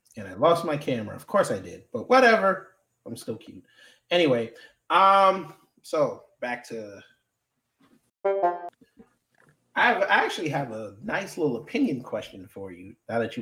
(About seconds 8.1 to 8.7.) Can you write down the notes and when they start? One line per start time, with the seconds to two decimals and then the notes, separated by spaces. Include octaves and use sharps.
8.25 G3
8.43 F3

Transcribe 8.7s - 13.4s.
I, have, I actually have a nice little opinion question for you now that you